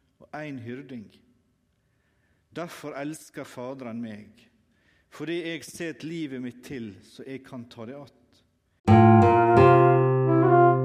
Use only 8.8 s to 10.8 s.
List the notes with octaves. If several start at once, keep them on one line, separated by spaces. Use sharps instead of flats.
A2 F4
A#2
C3
E4
F#4
F4